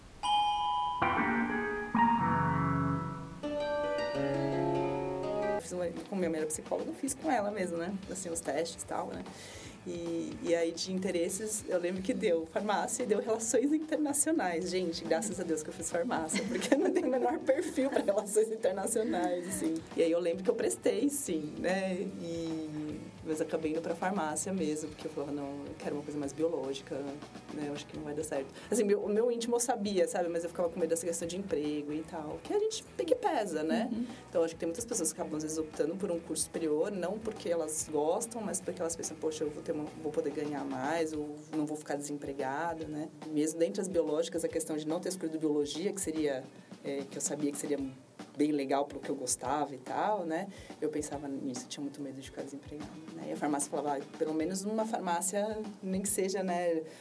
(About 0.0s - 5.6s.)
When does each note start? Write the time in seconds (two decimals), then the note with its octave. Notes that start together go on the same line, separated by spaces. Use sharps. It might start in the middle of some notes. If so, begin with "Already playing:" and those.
0.23 G#5 B5 G7
1.02 E2 E3 F4 G5
1.16 A#3 D4 G4 A4
1.50 G#4
1.94 A#3 G#5 A#5
2.18 F#2 C#3 E3
3.43 D4
3.60 G5
3.83 B4
3.98 A#5
4.15 C#3
4.34 E4
4.52 F3
4.75 F#3
5.23 G#3
5.42 G4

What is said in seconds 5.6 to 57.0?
fiz uma, com minha mãe psicóloga, eu fiz com ela mesmo, né? Assim, os testes e tal, né? E, e aí, de interesses, eu lembro que deu farmácia e deu relações internacionais. Gente, graças a Deus que eu fiz farmácia, porque eu não tenho o menor perfil para relações internacionais, assim. E aí eu lembro que eu prestei, sim, né? E mas acabei indo pra farmácia mesmo, porque eu falava, não, eu quero uma coisa mais biológica, né? Eu acho que não vai dar certo. Assim, meu, o meu íntimo eu sabia, sabe? Mas eu ficava com medo dessa questão de emprego e tal. Que a gente que pesa, né? Uhum. Então, acho que tem muitas pessoas que acabam, às vezes, optando por um curso superior, não porque elas gostam, mas porque elas pensam, poxa, eu vou, ter uma, vou poder ganhar mais, ou não vou ficar desempregada, né? Mesmo dentre as biológicas, a questão de não ter escolhido biologia, que seria, é, que eu sabia que seria bem legal pro que eu gostava e tal, né? Eu pensava nisso, tinha muito medo de ficar desempregada, né? E a farmácia falava, ah, pelo menos numa farmácia, nem que seja, né,